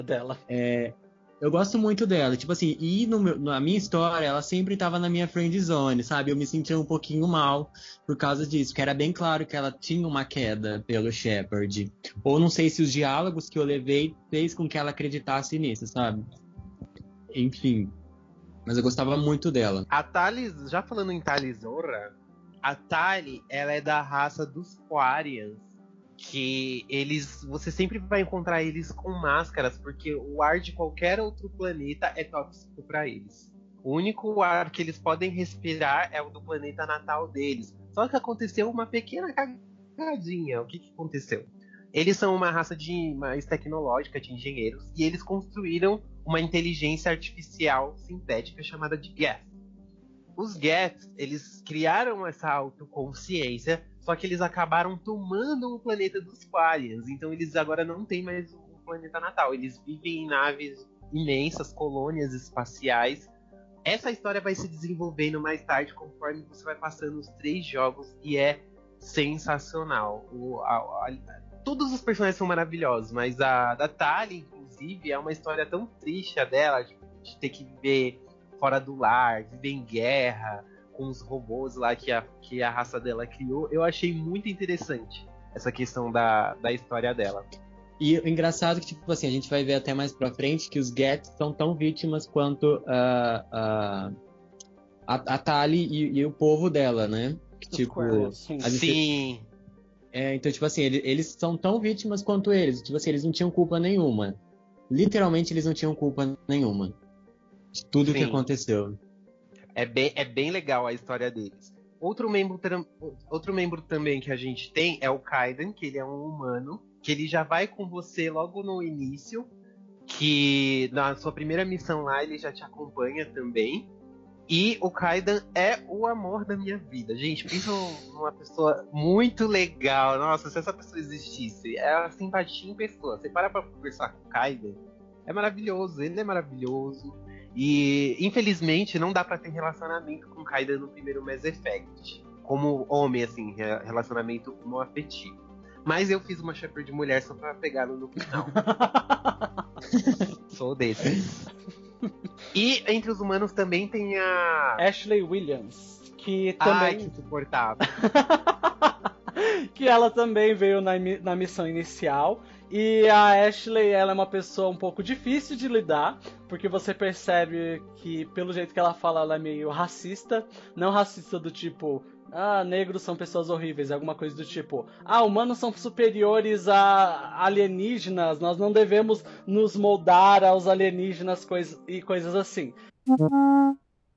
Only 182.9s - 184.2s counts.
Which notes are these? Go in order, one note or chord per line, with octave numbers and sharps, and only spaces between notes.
C4
D#3
C#4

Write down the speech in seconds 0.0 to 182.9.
dela. É, eu gosto muito dela. Tipo assim, e no meu, na minha história, ela sempre tava na minha friend zone, sabe? Eu me sentia um pouquinho mal por causa disso, que era bem claro que ela tinha uma queda pelo Shepard. Ou não sei se os diálogos que eu levei fez com que ela acreditasse nisso, sabe? Enfim. Mas eu gostava muito dela. A Talis, já falando em Talisora, a Tali, ela é da raça dos Quarians. Que eles. Você sempre vai encontrar eles com máscaras, porque o ar de qualquer outro planeta é tóxico para eles. O único ar que eles podem respirar é o do planeta natal deles. Só que aconteceu uma pequena cagadinha. O que, que aconteceu? Eles são uma raça de mais tecnológica de engenheiros e eles construíram uma inteligência artificial sintética chamada de Geth os Geths, eles criaram essa autoconsciência, só que eles acabaram tomando o planeta dos Quarians. Então eles agora não têm mais o planeta natal. Eles vivem em naves imensas, colônias espaciais. Essa história vai se desenvolvendo mais tarde, conforme você vai passando os três jogos, e é sensacional. O, a, a, todos os personagens são maravilhosos, mas a da Tali, inclusive, é uma história tão triste a dela, de, de ter que viver fora do lar, viver em guerra, com os robôs lá que a, que a raça dela criou. Eu achei muito interessante essa questão da, da história dela. E o engraçado é que, tipo assim, a gente vai ver até mais pra frente que os Gets são tão vítimas quanto uh, uh, a, a Tali e, e, o povo dela, né? Que, tipo, sim. sim. É, então, tipo assim, eles, eles são tão vítimas quanto eles. Tipo assim, eles não tinham culpa nenhuma. Literalmente, eles não tinham culpa nenhuma de tudo o que aconteceu. É bem, é bem legal a história deles. Outro membro, outro membro também que a gente tem é o Kaiden, que ele é um humano, que ele já vai com você logo no início, que na sua primeira missão lá ele já te acompanha também. E o Kaidan é o amor da minha vida. Gente, pensa numa pessoa muito legal. Nossa, se essa pessoa existisse, é a simpatia em pessoa. Você para pra conversar com o Kaidan, é maravilhoso. Ele é maravilhoso. E infelizmente não dá para ter relacionamento com o Kaidan no primeiro Mass Effect. Como homem, assim, relacionamento afetivo. Mas eu fiz uma Shepard de mulher só pra pegá-lo no final. Sou desse. E entre os humanos também tem a. Ashley Williams. Que também. Ai, que insuportável. que ela também veio na, na missão inicial. E a Ashley, ela é uma pessoa um pouco difícil de lidar, porque você percebe que, pelo jeito que ela fala, ela é meio racista. Não racista do tipo, ah, negros são pessoas horríveis, alguma coisa do tipo, ah, humanos são superiores a alienígenas, nós não devemos nos moldar aos alienígenas coisa, e coisas assim.